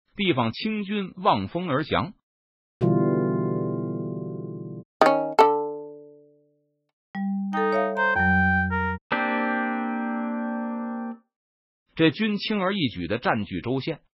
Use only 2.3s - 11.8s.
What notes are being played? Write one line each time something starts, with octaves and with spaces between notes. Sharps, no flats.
B2 D3 E3 G3 F4
D#3 C#4
D3 A4
G3
D#4 A4 G5
C#5 E5 F5
C5 A#5
F2 F#3 G5
A#4
A#3 C4 D4 G4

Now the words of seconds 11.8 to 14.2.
这军轻而易举的占据州县，